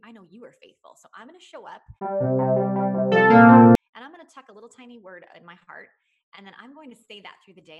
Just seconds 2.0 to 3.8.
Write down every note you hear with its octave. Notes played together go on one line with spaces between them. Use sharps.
G3
C3
C3
G3
G3
C3
F3 A4
A#2 A#3
A#2 C4